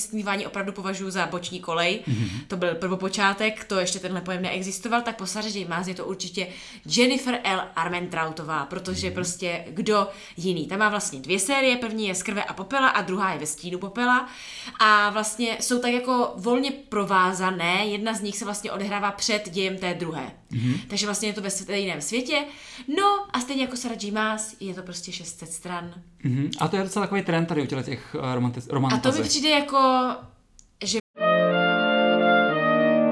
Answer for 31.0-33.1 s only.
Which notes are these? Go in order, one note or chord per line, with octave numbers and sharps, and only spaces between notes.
F3 A3 D4 D#5
F5
F5
D#3 A#3 D4 D#5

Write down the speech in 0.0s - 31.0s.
smívání opravdu považuji za boční kolej. Mm-hmm. To byl prvopočátek, to ještě tenhle pojem neexistoval, tak po Sarah J. Maas je to určitě Jennifer L. Armentrautová, protože mm-hmm. prostě kdo jiný. Ta má vlastně dvě série, první je z krve a popela a druhá je ve stínu popela a vlastně jsou tak jako volně provázané, jedna z nich se vlastně odehrává před dějem té druhé. Mm-hmm. Takže vlastně je to ve stejném světě. No a stejně jako Sarah J. Maas je to prostě 600 stran. Mm-hmm. A to je docela takový trend tady u těchto těch uh, romantic, A to mi přijde jako, že